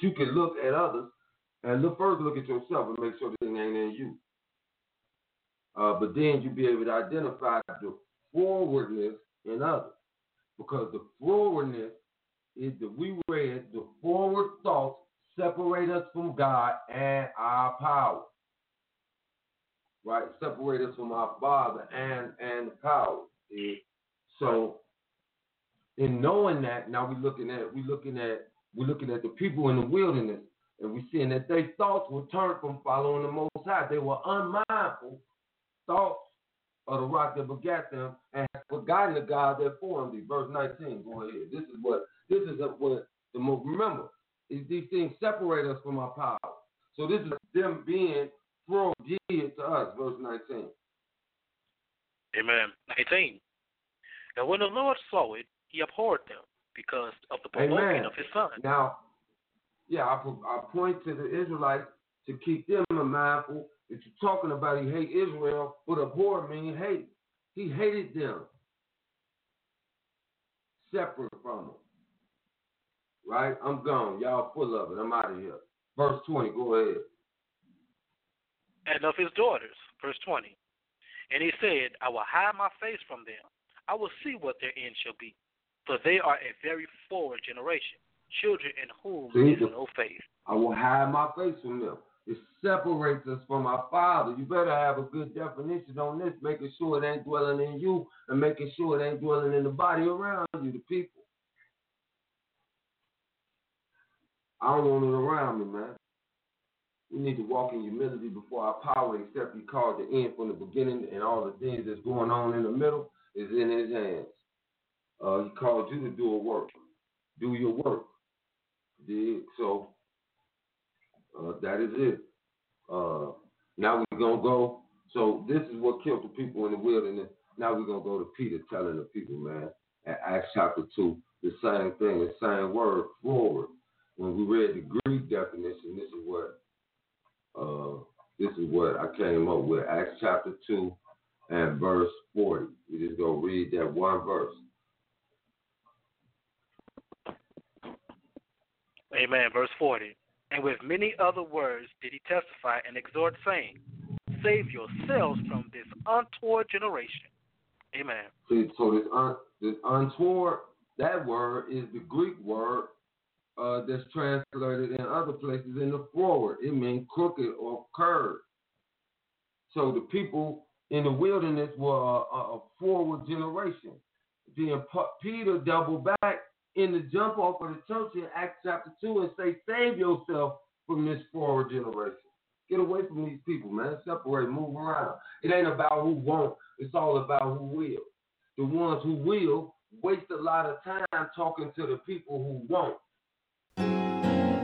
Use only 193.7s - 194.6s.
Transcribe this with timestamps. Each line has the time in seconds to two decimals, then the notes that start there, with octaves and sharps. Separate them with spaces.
193.77 F#3 C4 E4 F#4 G#4
194.22 F#2 B2 A#3 C4 C#4 E4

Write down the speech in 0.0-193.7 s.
you can look at others and look first look at yourself and make sure the thing ain't in you. Uh, but then you be able to identify the forwardness in others. Because the forwardness is that we read the forward thoughts separate us from God and our power. Right? Separate us from our Father and and power. So in knowing that, now we're looking at we looking at we're looking at the people in the wilderness and we're seeing that their thoughts were turned from following the Most High. They were unmindful thoughts of the rock that begat them and have forgotten the God that formed thee. Verse 19. Go ahead. This is what this is what the most remember. Is these things separate us from our power. So this is them being thrown did to us. Verse 19. Amen. 19. And when the Lord saw it, he abhorred them because of the provoking of his son. Now, yeah, I, I point to the Israelites to keep them in mindful that you're talking about he hate Israel, but abhor means hate. He hated them. Separate from them. Right? I'm gone. Y'all full of it. I'm out of here. Verse 20, go ahead. And of his daughters, verse 20. And he said, I will hide my face from them. I will see what their end shall be. For they are a very forward generation, children in whom is no faith. I will hide my face from them. It separates us from our Father. You better have a good definition on this, making sure it ain't dwelling in you and making sure it ain't dwelling in the body around you, the people. I don't want it around me, man. We need to walk in humility before our power except He called the end from the beginning and all the things that's going on in the middle is in His hands. Uh, he called you to do a work. Do your work. Dig? So uh, that is it. Uh, now we're gonna go. So this is what killed the people in the wilderness. Now we're gonna go to Peter telling the people, man, at Acts chapter two, the same thing, the same word, forward. When we read the Greek definition, this is what uh, this is what I came up with. Acts chapter two and verse forty. We just go read that one verse. Amen. Verse 40. And with many other words did he testify and exhort, saying, Save yourselves from this untoward generation. Amen. See, so this, un, this untoward, that word is the Greek word uh, that's translated in other places in the forward. It means crooked or curved. So the people in the wilderness were a, a forward generation. Then Peter doubled back in the jump off of the church in Acts chapter 2 and say, save yourself from this forward generation. Get away from these people, man. Separate, move around. It ain't about who won't, it's all about who will. The ones who will waste a lot of time talking to the people who won't.